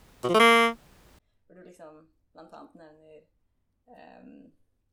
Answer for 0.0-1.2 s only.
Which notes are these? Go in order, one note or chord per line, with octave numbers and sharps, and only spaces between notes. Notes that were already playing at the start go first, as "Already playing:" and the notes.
B2
F3
A3
A#3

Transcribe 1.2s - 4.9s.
hvor du liksom blant annet nevner eh,